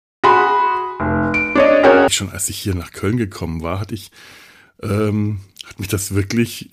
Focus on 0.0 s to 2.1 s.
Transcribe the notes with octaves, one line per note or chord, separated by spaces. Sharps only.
F#4 G#4 B5 C6
F1
D7
D4 C#5 D#5
C#4 F#4 G#4 A#4 C#5 G5